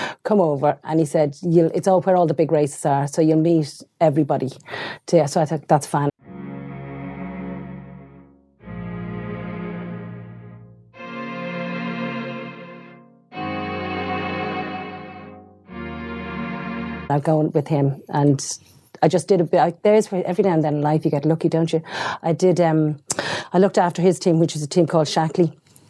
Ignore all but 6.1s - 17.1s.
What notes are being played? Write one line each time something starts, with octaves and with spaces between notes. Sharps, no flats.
C#2 C#3 F#3
A#1 G#2 F3 G#3
C#3 F3 A#3 F4 C5
F#2 D#3 G#3 C4 F#4
D#2 C#3 F#3 A#3 F4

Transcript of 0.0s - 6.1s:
come over. And he said, you'll, it's all where all the big races are, so you'll meet everybody. To, so I thought that's fine.